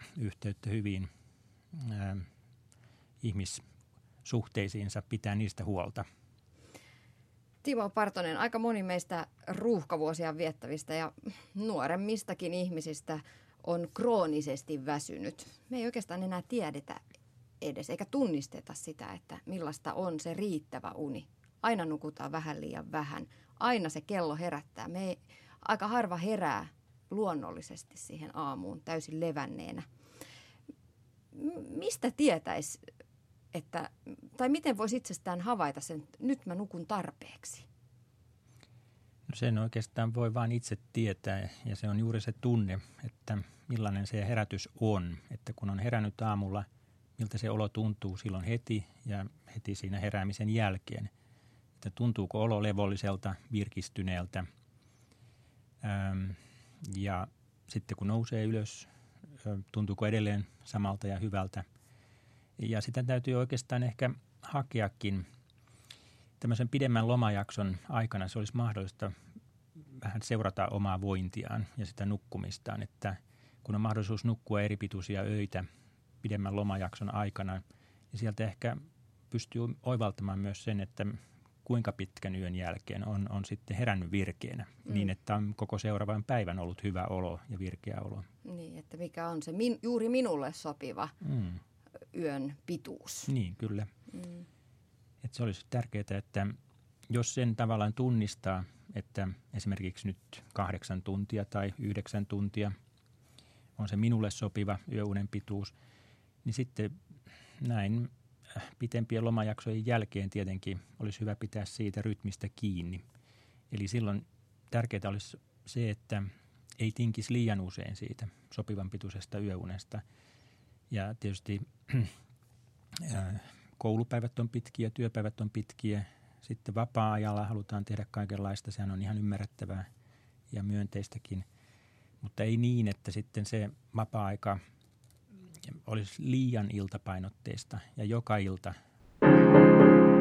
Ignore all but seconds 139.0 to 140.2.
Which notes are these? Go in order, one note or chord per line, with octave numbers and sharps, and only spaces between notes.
D#2 C#3 F3 G#3
D#2 C#3 F3 G#3
D#2 C#3 F3 G#3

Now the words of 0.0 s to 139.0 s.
yhteyttä hyvin ää, ihmissuhteisiinsa, pitää niistä huolta– Timo Partonen, aika moni meistä ruuhkavuosia viettävistä ja nuoremmistakin ihmisistä on kroonisesti väsynyt. Me ei oikeastaan enää tiedetä edes eikä tunnisteta sitä, että millaista on se riittävä uni. Aina nukutaan vähän liian vähän. Aina se kello herättää. Me ei, aika harva herää luonnollisesti siihen aamuun täysin levänneenä. Mistä tietäisi että, tai miten voisi itsestään havaita sen, että nyt mä nukun tarpeeksi? No sen oikeastaan voi vain itse tietää ja se on juuri se tunne, että millainen se herätys on. Että kun on herännyt aamulla, miltä se olo tuntuu silloin heti ja heti siinä heräämisen jälkeen. Että tuntuuko olo levolliselta, virkistyneeltä. Ja sitten kun nousee ylös, tuntuuko edelleen samalta ja hyvältä– ja sitä täytyy oikeastaan ehkä hakeakin tämmöisen pidemmän lomajakson aikana. Se olisi mahdollista vähän seurata omaa vointiaan ja sitä nukkumistaan, että kun on mahdollisuus nukkua eri pituisia öitä pidemmän lomajakson aikana, niin sieltä ehkä pystyy oivaltamaan myös sen, että kuinka pitkän yön jälkeen on, on sitten herännyt virkeänä mm. niin, että on koko seuraavan päivän ollut hyvä olo ja virkeä olo. Niin, että mikä on se min, juuri minulle sopiva mm yön pituus. Niin, kyllä. Mm. Et se olisi tärkeää, että jos sen tavallaan tunnistaa, että esimerkiksi nyt kahdeksan tuntia tai yhdeksän tuntia on se minulle sopiva yöunen pituus, niin sitten näin pitempien lomajaksojen jälkeen tietenkin olisi hyvä pitää siitä rytmistä kiinni. Eli silloin tärkeää olisi se, että ei tinkisi liian usein siitä sopivan pituisesta yöunesta– ja tietysti koulupäivät on pitkiä, työpäivät on pitkiä. Sitten vapaa-ajalla halutaan tehdä kaikenlaista, sehän on ihan ymmärrettävää ja myönteistäkin. Mutta ei niin, että sitten se vapaa-aika olisi liian iltapainotteista ja joka ilta